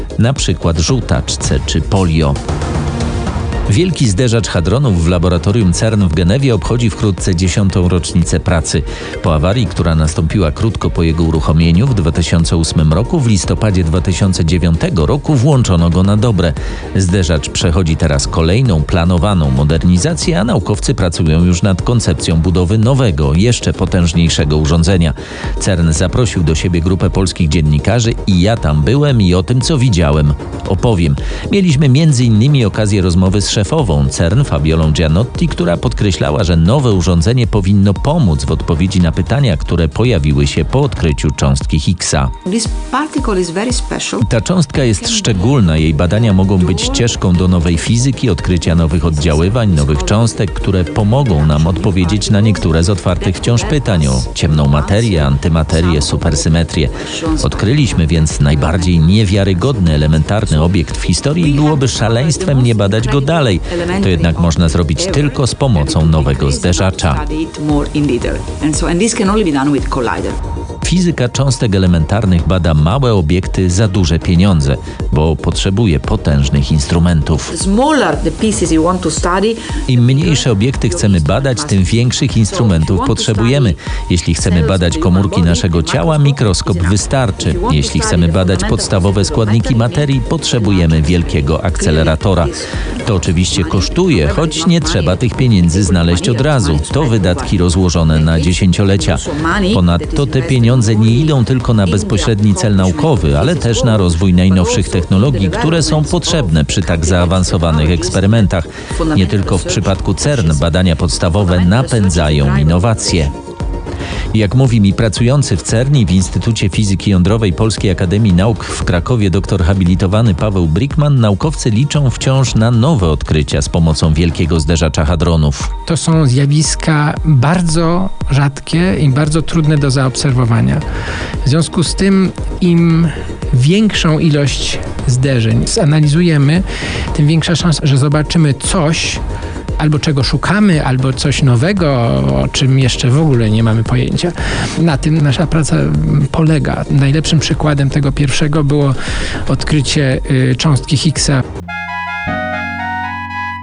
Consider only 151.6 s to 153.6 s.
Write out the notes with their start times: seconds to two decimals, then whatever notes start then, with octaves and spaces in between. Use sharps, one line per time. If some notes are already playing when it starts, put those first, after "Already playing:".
Already playing: F2 F3
151.68 F5 G#5
151.88 G#5 B5
152.07 F5 G#5
152.26 F#2 F3 A#3 C#4 D#5 F#5
152.52 F5 G#5
152.79 F#5 A#5
153.03 G#5 B5
153.29 G#5 B5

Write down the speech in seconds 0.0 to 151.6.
np. żółtaczce czy polio. Wielki zderzacz hadronów w laboratorium CERN w Genewie obchodzi wkrótce dziesiątą rocznicę pracy. Po awarii, która nastąpiła krótko po jego uruchomieniu w 2008 roku, w listopadzie 2009 roku włączono go na dobre. Zderzacz przechodzi teraz kolejną planowaną modernizację, a naukowcy pracują już nad koncepcją budowy nowego, jeszcze potężniejszego urządzenia. CERN zaprosił do siebie grupę polskich dziennikarzy i ja tam byłem i o tym, co widziałem, opowiem. Mieliśmy m.in. okazję rozmowy z szefową CERN Fabiolą Gianotti, która podkreślała, że nowe urządzenie powinno pomóc w odpowiedzi na pytania, które pojawiły się po odkryciu cząstki Higgsa. Ta cząstka jest szczególna, jej badania mogą być ścieżką do nowej fizyki, odkrycia nowych oddziaływań, nowych cząstek, które pomogą nam odpowiedzieć na niektóre z otwartych wciąż pytań o ciemną materię, antymaterię, supersymetrię. Odkryliśmy więc najbardziej niewiarygodny, elementarny obiekt w historii i byłoby szaleństwem nie badać go dalej dalej. To jednak można zrobić tylko z pomocą nowego zderzacza. Fizyka cząstek elementarnych bada małe obiekty za duże pieniądze, bo potrzebuje potężnych instrumentów. Im mniejsze obiekty chcemy badać, tym większych instrumentów potrzebujemy. Jeśli chcemy badać komórki naszego ciała, mikroskop wystarczy. Jeśli chcemy badać podstawowe składniki materii, potrzebujemy wielkiego akceleratora. To oczywiście kosztuje, choć nie trzeba tych pieniędzy znaleźć od razu. To wydatki rozłożone na dziesięciolecia. Ponadto te pieniądze nie idą tylko na bezpośredni cel naukowy, ale też na rozwój najnowszych technologii, które są potrzebne przy tak zaawansowanych eksperymentach. Nie tylko w przypadku CERN badania podstawowe napędzają innowacje. Jak mówi mi pracujący w CERNI w Instytucie Fizyki Jądrowej Polskiej Akademii Nauk w Krakowie doktor habilitowany Paweł Brickman, naukowcy liczą wciąż na nowe odkrycia z pomocą wielkiego zderzacza hadronów. To są zjawiska bardzo rzadkie i bardzo trudne do zaobserwowania. W związku z tym im większą ilość zderzeń zanalizujemy, tym większa szansa, że zobaczymy coś, albo czego szukamy, albo coś nowego, o czym jeszcze w ogóle nie mamy pojęcia. Na tym nasza praca polega. Najlepszym przykładem tego pierwszego było odkrycie y, cząstki Higgsa.